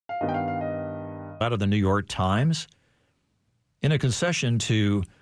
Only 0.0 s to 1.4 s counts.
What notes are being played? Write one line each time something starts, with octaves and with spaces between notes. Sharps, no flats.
F5
G2 D#3 G3 B3 D#5
G5
F5
F5
D#5